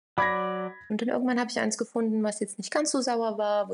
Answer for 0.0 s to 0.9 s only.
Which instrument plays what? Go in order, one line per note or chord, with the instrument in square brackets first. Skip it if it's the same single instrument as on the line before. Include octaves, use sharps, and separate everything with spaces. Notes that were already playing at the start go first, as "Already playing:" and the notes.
[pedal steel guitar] F#3 D5 [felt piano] B5 G#6 A#6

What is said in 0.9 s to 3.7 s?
Und dann irgendwann habe ich eins gefunden, was jetzt nicht ganz so sauer war, wo